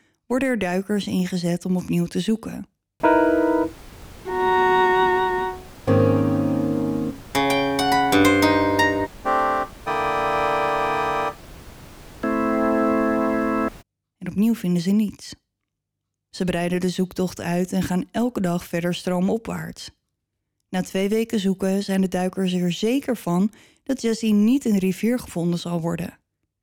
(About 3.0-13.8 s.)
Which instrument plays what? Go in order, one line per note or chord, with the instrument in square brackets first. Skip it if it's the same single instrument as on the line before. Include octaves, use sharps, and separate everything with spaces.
[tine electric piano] D#4 E4 A#4 B4
[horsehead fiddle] F#4 A#5
[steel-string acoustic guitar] G#2 D#3 A#3 C4 C#4
[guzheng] C#3
G5
F#5
B5
G2
C5
D#4
A#5
[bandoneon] A3 C4 D4 G4
D3 A#3 E4 D5 G5 D#6
[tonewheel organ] A3 C4 E4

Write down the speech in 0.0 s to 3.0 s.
worden er duikers ingezet om opnieuw te zoeken.